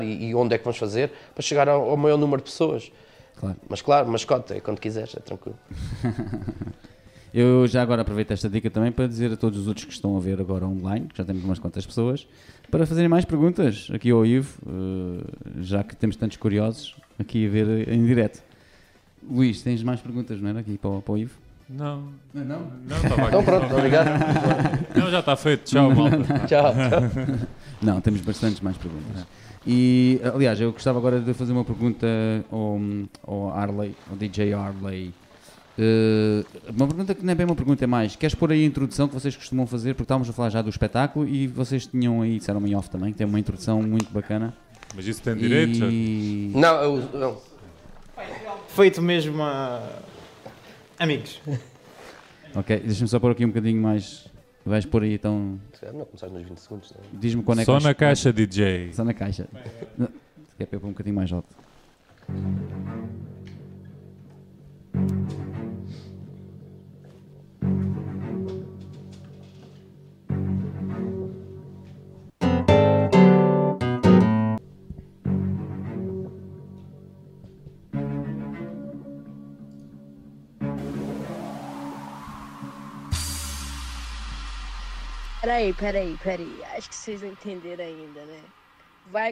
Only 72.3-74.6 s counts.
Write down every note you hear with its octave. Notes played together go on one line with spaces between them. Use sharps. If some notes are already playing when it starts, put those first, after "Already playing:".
F2 C3 B3 C4
G#2 D#3 C4 A4 D5 A5
D3 F#3 B3 D4 G4 C5
B2
G#2 C3 D#3 F#3 B3 D#4
A2